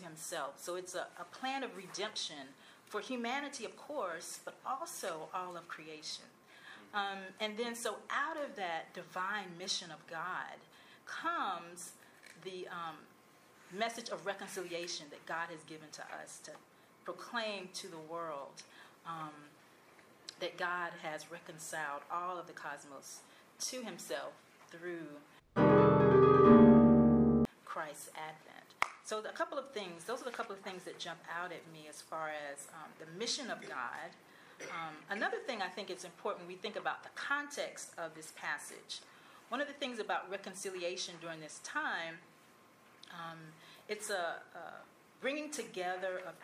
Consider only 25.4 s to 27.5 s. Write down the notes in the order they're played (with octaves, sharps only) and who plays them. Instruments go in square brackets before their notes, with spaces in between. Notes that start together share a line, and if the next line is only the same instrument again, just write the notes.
[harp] F2 C3 D#3 G3 B4
G#4
A4
G#4
G4
G#4
G4
D#2 D3 F3 A3 G#4